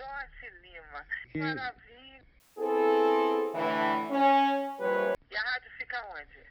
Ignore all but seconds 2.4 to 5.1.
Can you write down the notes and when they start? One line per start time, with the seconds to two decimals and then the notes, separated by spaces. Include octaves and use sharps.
2.58 B3 C4 E4 G#4 A4
3.55 A2 D3 E3
4.11 C#4
4.80 F#2 A#2 F3 G3 B4 C#5